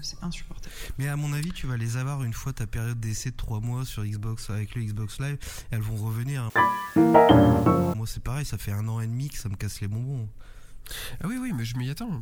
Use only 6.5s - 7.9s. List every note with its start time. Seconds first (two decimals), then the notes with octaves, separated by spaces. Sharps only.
6.56 B5 D6 G#6 A6
6.96 E3 A#3
7.14 A#4 D#5 E5 F#5 G#5 A#5
7.29 E1 G2 A#2 C#4 D4 G7
7.66 F#1 F3 C#6 E6